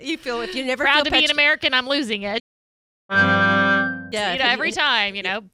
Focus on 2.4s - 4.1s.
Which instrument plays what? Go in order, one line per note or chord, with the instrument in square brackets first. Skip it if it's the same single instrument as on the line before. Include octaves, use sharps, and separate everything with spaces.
[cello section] G2 F3 C4 [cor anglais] G3 [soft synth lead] G6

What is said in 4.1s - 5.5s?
Yeah, you know, every time, you know.